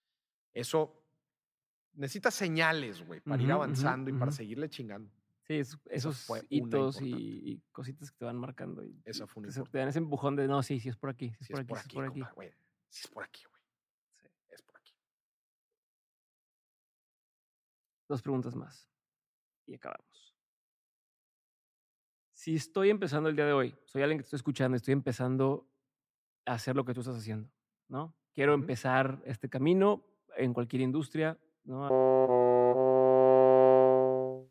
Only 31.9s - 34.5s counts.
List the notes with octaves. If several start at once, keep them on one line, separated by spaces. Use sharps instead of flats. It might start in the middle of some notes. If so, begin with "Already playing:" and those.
Already playing: C3
B2
C3